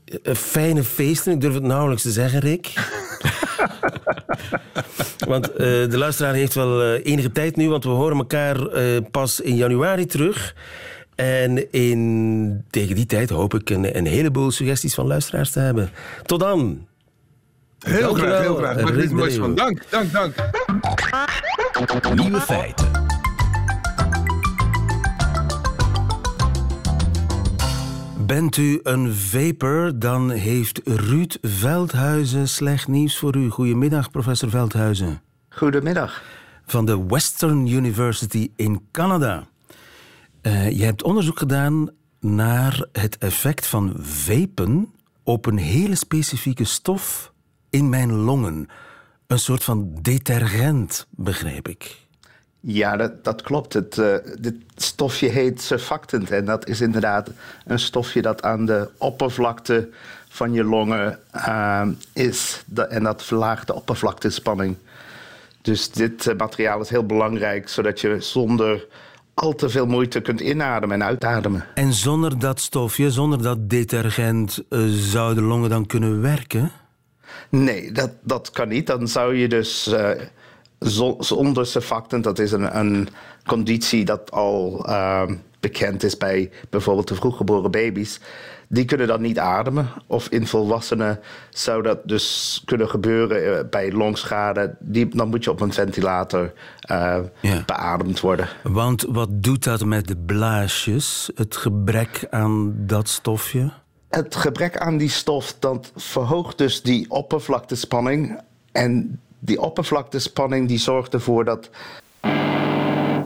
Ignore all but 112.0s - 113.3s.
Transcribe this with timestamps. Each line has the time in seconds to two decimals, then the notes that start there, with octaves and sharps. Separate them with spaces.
112.25 G#2 D3